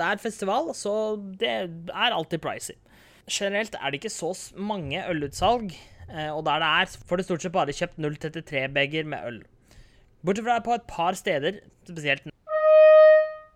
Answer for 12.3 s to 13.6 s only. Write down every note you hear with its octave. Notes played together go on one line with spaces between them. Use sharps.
D#5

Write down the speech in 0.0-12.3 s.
det er festival, så det er alltid pricy. Generelt er det ikke så mange ølutsalg, eh, og der det er, får du stort sett bare kjøpt 033-beger med øl. Bortsett fra på et par steder, spesielt